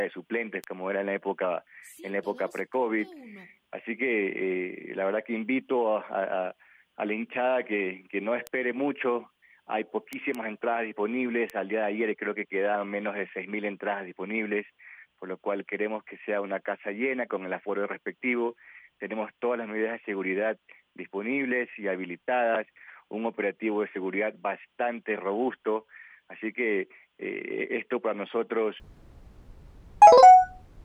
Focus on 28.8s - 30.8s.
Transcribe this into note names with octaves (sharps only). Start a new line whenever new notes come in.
G#5
E5
B4
C5
F#5